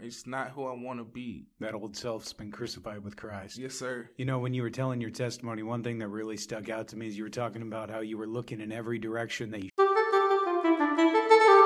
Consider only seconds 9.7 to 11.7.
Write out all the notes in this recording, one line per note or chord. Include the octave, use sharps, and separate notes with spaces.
G4
A4
G4
G4
F4
E4
D4
E4
A4
A4
A4
G4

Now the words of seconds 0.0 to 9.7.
It's not who I want to be. That old self's been crucified with Christ. Yes, sir. You know, when you were telling your testimony, one thing that really stuck out to me is you were talking about how you were looking in every direction that you